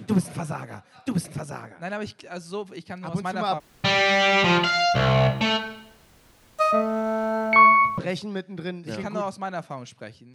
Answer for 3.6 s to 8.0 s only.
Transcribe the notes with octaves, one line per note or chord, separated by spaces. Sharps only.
G3
F3
F5
C2
A3
D#5
A3
C#6 C#7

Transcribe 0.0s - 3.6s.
Du bist ein Versager. Du bist ein Versager. Nein, aber ich, also so, ich kann nur Ab aus meiner Erfahrung.